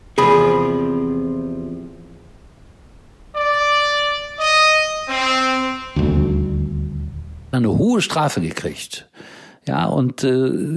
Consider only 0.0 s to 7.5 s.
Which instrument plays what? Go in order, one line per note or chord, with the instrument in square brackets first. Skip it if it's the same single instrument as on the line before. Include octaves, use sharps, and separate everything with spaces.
[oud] E2 C3 F3 [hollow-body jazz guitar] G#4 B5
[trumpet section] D5
D#5
C4
[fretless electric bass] D#1 D2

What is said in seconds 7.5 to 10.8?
eine hohe Strafe gekriegt. Ja, und äh,